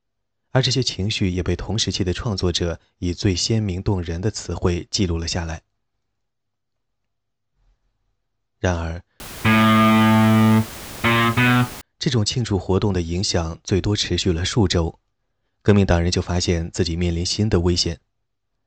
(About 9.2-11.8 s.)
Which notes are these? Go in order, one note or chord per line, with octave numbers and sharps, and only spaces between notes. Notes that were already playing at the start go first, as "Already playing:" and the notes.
A2
A#2
B2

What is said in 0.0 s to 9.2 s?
而这些情绪也被同时期的创作者以最鲜明动人的词汇记录了下来。然而，